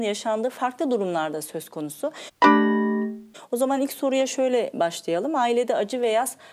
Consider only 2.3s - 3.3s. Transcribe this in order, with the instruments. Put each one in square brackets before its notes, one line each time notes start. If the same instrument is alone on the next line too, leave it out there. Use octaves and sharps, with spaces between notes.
[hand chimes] A3 G4 A#6 [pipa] D4 B5